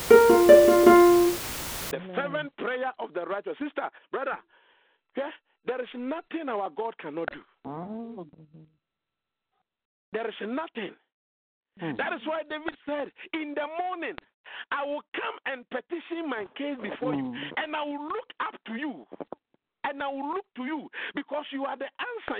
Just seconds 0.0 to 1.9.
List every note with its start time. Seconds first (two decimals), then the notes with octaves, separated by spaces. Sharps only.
0.10 A#4
0.29 F4
0.49 D5
0.68 F4
0.86 F4